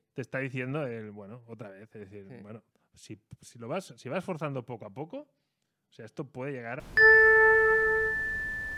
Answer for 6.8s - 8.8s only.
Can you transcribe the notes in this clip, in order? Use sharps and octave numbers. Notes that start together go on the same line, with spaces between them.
A4 A6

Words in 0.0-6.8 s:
te está diciendo el, bueno, otra vez, es decir, Sí. bueno, si, si lo vas, si vas forzando poco a poco, o sea, esto puede llegar